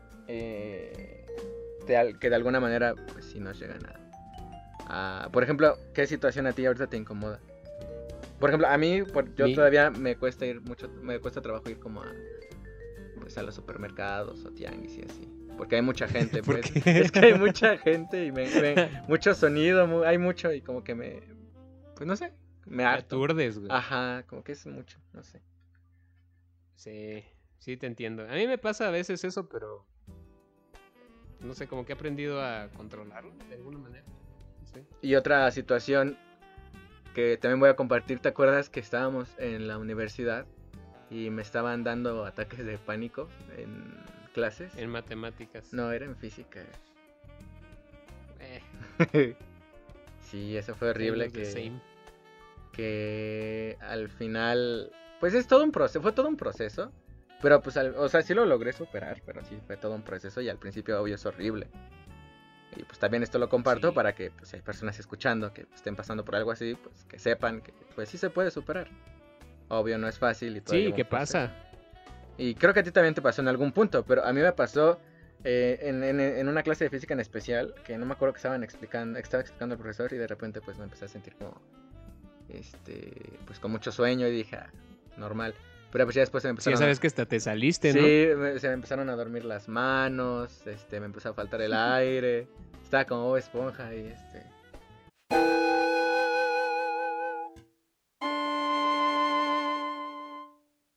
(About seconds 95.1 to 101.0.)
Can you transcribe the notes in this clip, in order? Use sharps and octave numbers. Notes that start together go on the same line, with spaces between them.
E4 A#4 B4 G5 G#5
D4 C6